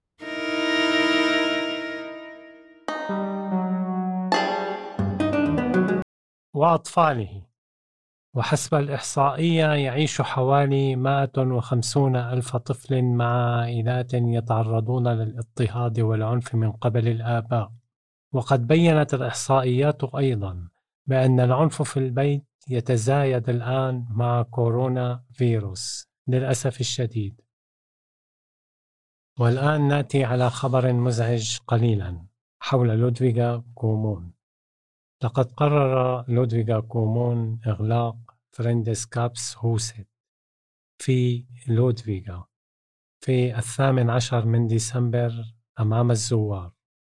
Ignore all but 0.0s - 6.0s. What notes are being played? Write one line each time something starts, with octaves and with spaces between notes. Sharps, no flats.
D#4 E4 A#4
D#4
G3
F#3
G3 G#4 A5
G2
D#4
D4
D#2
B3
F#3
G#3